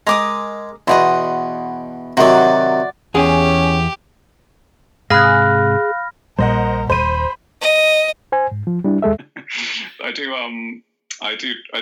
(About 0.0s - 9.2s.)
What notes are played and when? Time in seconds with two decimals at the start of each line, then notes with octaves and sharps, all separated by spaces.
0.07 G#3 A#4 D6 D#6
0.88 E2 B2 D#5 F#5 C6
2.17 C3 D#3 F#3 F#4 D5
3.14 E2 C#4 G4 G#4
5.10 G#2 C3 G#4 F5 B5 F6 F#6 A#6
6.39 A#1 A#2 G3 A#4 C5 D#5 F#5
6.90 D#1 C5 B5 D#7
7.62 D#5
8.32 C5 G#5
8.52 G#2
8.67 F3
8.84 G3 D4 E4
9.02 D#2 G#3 A4 E5